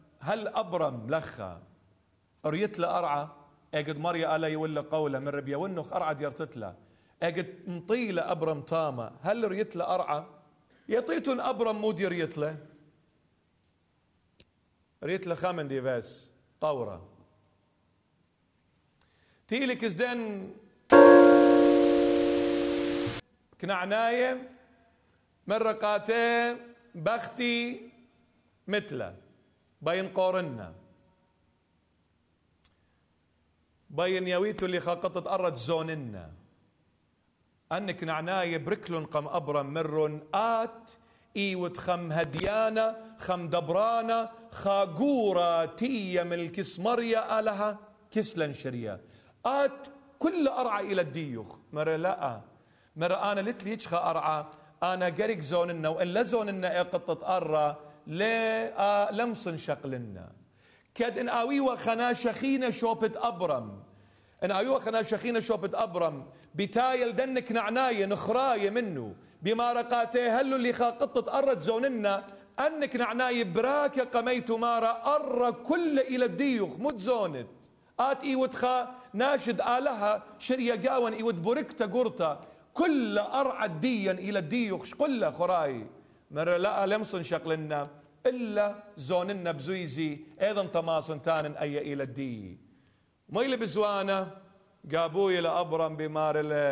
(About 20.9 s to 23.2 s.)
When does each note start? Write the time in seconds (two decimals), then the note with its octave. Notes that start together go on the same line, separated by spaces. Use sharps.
20.92 D4 F4 A#4 C5 C#5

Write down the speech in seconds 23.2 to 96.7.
كنعناية مرة قاتين بختي مثله بين قورنا. بين يويتو اللي خاقطت أرد زوننا. أنك نعناية بركلن قم أبرم مرن آت إيوت خم هديانا خم دبرانا خاقورة تية من الكسمرية آلها كسلن شريا. آت كل أرعى إلى الديوخ. مرة لا مرة أنا لتلي يتشخى أرعى. أنا قرق زوننا وإن لا زوننا إقطة أرى ليه آه لمصن شقلنا. كاد إن آويوا خنا شخينا شوبت أبرم. إن آويوا خنا شخينا شوبت أبرم. بتايل دنك نعناية نخراية منه بما رقاته هلو اللي خاقطة أرد زوننا. أنك نعناية براكة قميت مارا أر كل إلى الديوخ مت زونت. آت إيوت خا ناشد آلها. شريا قاون إيوت بوركتا قرطة. كل أرعى الديا إلى الديوخ قل خراي. مرة لا لمصن شقلنا. إلا زوننا بزويزي أيضا تماصن تان أي إلى الدي. ميل بزوانا قابوي لأبرم بمار